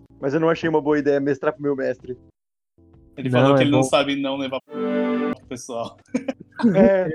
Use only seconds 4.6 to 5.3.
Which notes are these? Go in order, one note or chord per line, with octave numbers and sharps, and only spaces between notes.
D3 G3 B3 D4 A4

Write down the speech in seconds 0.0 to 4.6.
mas eu não achei uma boa ideia mestrar pro meu mestre. Ele falou que é ele bom. não sabe não levar